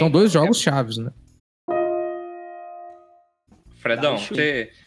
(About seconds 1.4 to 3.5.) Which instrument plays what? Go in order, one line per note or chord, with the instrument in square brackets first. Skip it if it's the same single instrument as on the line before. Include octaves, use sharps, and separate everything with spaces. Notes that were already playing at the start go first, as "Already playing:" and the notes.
[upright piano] F4 D#5